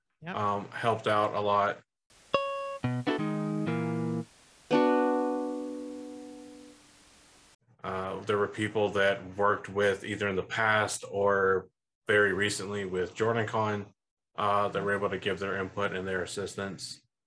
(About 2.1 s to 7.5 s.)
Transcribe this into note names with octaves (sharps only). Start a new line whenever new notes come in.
C#5
B2
B3 D4 E4 F#4 G4 A4
D#3 G#3 D#4
A#2 E3 A#3
B3 D4 F#4